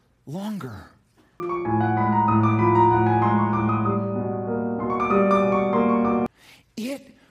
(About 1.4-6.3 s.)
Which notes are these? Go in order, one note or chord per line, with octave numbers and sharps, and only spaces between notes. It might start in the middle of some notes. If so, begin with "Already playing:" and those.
Already playing: F3 D6
C#6
A2 G#5
F#5
G#3 B5
A#5
A2 D#6
D6
F3 B5
A#5
A2 F#5
G#5
G#3 C6
C#6
A2 D6
D#6
G3 D#6
B2
A#3
B2 C6
C#6
D6
G3 D#6
D6
B2
C#6
A#3 C6
C#6
B2 D6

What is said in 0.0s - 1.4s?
longer.